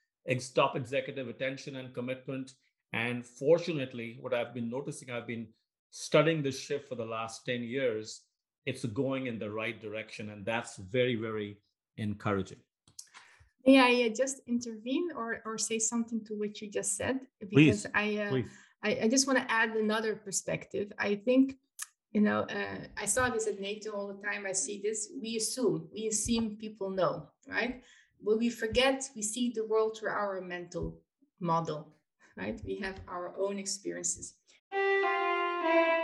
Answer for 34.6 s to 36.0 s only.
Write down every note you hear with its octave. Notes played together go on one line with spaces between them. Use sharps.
G4
F4
E4